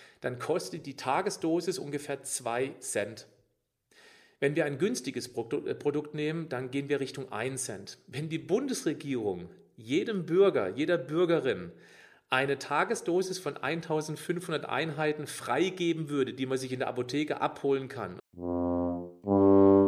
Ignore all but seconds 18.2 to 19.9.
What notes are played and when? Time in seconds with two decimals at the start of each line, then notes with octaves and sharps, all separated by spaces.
18.36 F2
19.26 G2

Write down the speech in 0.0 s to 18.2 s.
dann kostet die Tagesdosis ungefähr 2 Cent. Wenn wir ein günstiges äh, Produkt nehmen, dann gehen wir Richtung 1 Cent. Wenn die Bundesregierung jedem Bürger, jeder Bürgerin eine Tagesdosis von 1500 Einheiten freigeben würde, die man sich in der Apotheke abholen kann